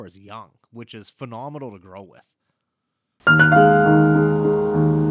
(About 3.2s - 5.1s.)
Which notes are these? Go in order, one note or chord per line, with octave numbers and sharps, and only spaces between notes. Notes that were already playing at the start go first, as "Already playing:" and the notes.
D#2 F6
F#6
G#3 F5 F6
D#3
G#3
G#3
D#2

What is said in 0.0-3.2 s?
is young, which is phenomenal to grow with.